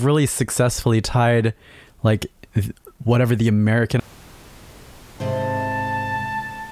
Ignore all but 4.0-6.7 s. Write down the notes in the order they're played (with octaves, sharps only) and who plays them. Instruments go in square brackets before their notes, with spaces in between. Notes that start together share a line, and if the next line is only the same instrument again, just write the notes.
[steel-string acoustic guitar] G#2 C3 C5 [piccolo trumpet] A5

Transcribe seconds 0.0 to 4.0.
really successfully tied like whatever the American